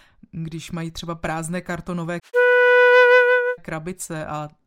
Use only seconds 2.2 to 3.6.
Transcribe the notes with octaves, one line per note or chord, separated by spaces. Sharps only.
B4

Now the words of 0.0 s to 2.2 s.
když mají třeba prázdné kartonové